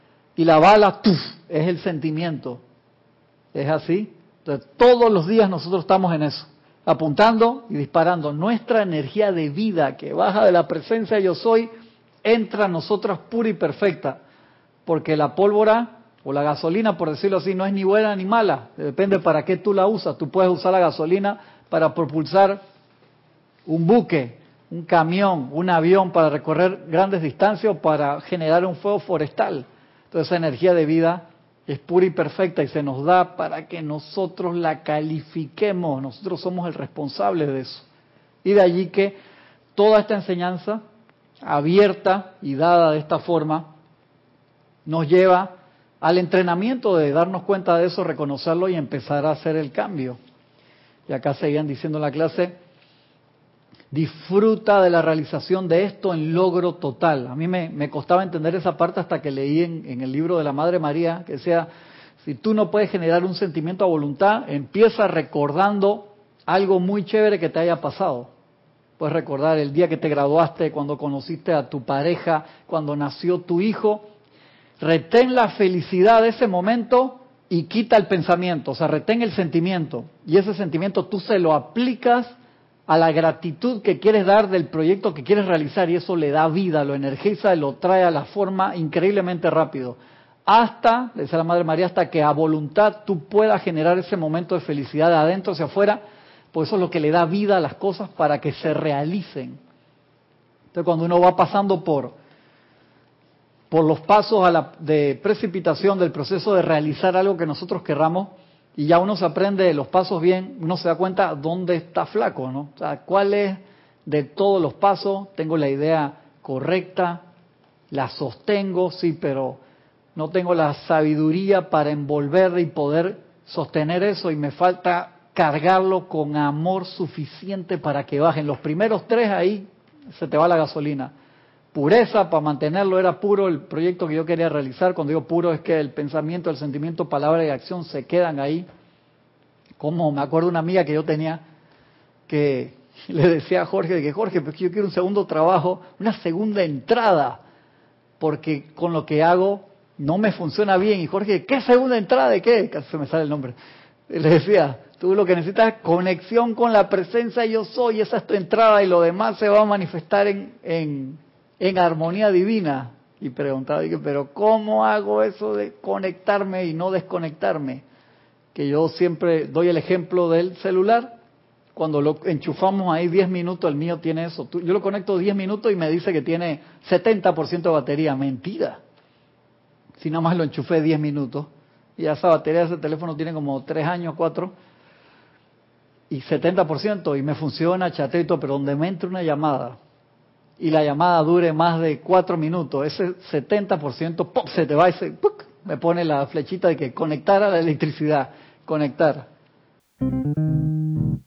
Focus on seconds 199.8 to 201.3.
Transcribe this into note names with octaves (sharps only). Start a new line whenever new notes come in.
C2 C3 C4
C4
D3
D#3
D2 C3
C2 A#2